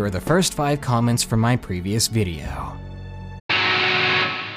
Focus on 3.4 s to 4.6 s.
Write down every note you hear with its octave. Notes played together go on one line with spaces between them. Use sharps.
G#2 F#3